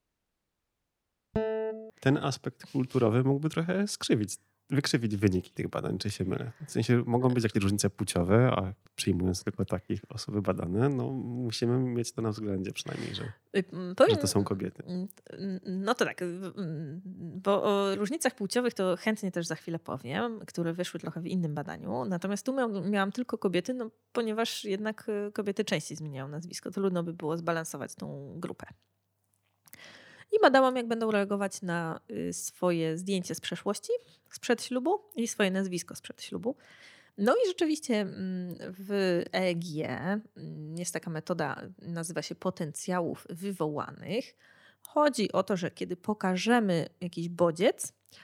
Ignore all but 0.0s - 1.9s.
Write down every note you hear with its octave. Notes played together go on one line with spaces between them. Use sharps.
A3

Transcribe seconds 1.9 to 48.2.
Ten aspekt kulturowy mógłby trochę skrzywić, wykrzywić wyniki tych badań, czy się mylę. W sensie mogą być jakieś różnice płciowe, a przyjmując tylko takich osoby badane, no musimy mieć to na względzie przynajmniej, że, Y, Powiem, że to są kobiety. No to tak, bo o różnicach płciowych to chętnie też za chwilę powiem, które wyszły trochę w innym badaniu. Natomiast tu miał, miałam tylko kobiety, no, ponieważ jednak y, kobiety częściej zmieniają nazwisko. Trudno by było zbalansować tą grupę. I badałam, jak będą reagować na y, swoje zdjęcie z przeszłości, sprzed ślubu i swoje nazwisko sprzed ślubu. No i rzeczywiście mm, w EEG mm, jest taka metoda, nazywa się potencjałów wywołanych. Chodzi o to, że kiedy pokażemy jakiś bodziec,